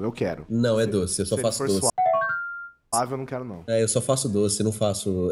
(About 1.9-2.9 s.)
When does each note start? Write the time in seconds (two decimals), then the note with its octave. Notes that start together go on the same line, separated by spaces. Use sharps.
1.98 F#5
2.06 E5
2.13 C#6
2.21 G6
2.29 F6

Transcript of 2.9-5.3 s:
suave, eu não quero não. É, eu só faço doce, não faço.